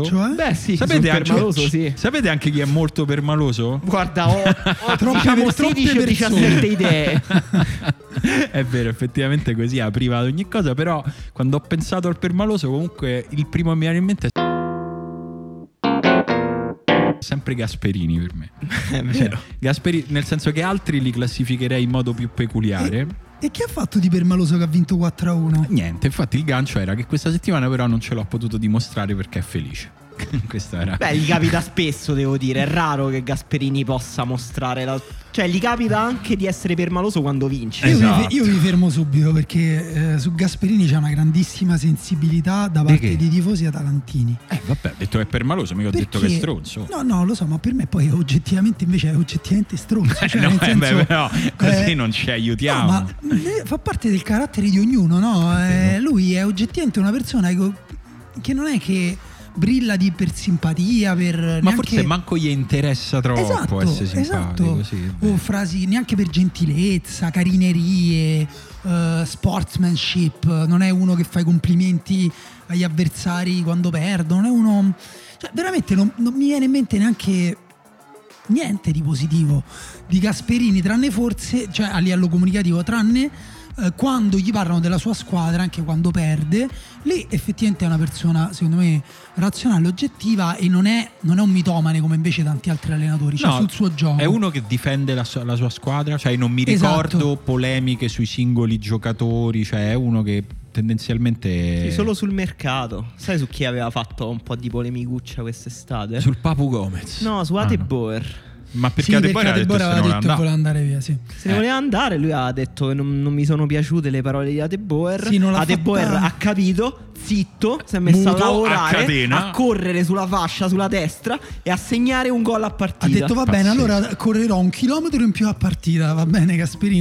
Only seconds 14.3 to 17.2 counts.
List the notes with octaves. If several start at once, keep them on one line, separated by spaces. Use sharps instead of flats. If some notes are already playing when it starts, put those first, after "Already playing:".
E2 F4
C#2 A#3
F2 G#2 F#3 A3 C4 F#5
E2 A#2 A#4 F5
D#2 A#2 D3 E3 F3 A3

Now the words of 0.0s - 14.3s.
Cioè? Beh, sì, sapete, anche, permaloso, sì. sapete anche chi è molto permaloso? Guarda, ho, ho Troppe diciamo per- troppe 16 o persone. 17 idee. è vero, effettivamente così apriva ad ogni cosa. Però quando ho pensato al permaloso, comunque il primo che mi viene in mente è